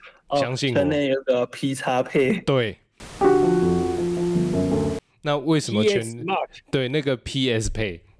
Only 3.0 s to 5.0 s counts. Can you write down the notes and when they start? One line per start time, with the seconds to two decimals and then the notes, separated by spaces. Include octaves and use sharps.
3.21 G4
3.24 D3 F#4
3.43 F3
3.62 F2
3.80 F3
3.98 F3
4.17 F3
4.35 G1
4.53 F#2
4.71 D2